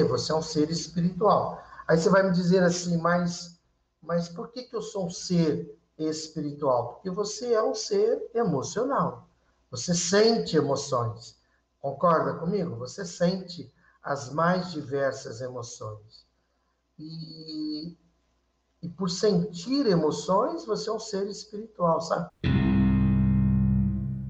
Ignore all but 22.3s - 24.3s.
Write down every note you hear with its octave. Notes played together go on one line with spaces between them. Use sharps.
C2 G#2 C3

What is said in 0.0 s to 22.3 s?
Você é um ser espiritual. Aí você vai me dizer assim, mas, mas por que, que eu sou um ser espiritual? Porque você é um ser emocional. Você sente emoções. Concorda comigo? Você sente as mais diversas emoções. E, e por sentir emoções, você é um ser espiritual. Sabe